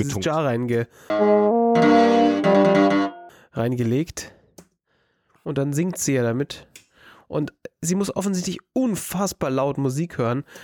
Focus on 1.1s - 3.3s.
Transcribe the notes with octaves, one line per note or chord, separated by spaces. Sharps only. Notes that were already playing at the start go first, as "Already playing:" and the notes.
Already playing: G#2
G#3
A#3
F2
G2
F2 G3
G2
F2
G2
G2